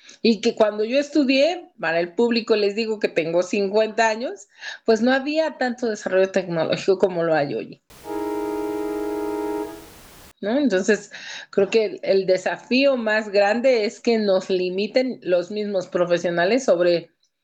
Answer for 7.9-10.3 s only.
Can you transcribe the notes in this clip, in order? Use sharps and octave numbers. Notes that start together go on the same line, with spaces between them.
D#4 E4 G#4 A#4